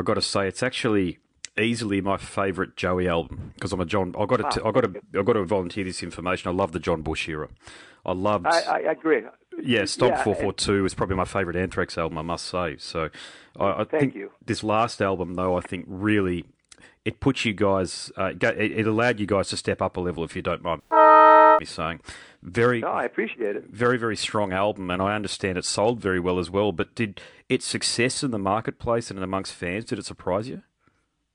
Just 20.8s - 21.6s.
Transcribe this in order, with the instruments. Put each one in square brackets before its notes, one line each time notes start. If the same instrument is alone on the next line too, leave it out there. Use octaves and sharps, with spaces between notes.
[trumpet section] D#4 A4 D#5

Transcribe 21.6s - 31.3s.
me saying. Very, No, I appreciate it. very, very strong album, and I understand it sold very well as well. But did its success in the marketplace and amongst fans did it surprise you?